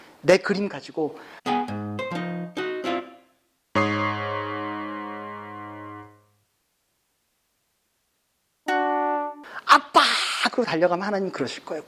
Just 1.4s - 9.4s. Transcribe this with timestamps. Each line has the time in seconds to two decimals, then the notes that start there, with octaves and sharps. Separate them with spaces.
1.46 B3 G#4 G5 G#5
1.68 G#2
1.99 C5
2.11 F3 D#4
2.57 D#4 F#4
2.84 C4 E4 F4 D5
3.75 G#2 C#5 D#6 C7
8.68 D4 F#4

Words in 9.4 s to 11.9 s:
아빠! 그러고 달려가면 하나님 그러실 거예요.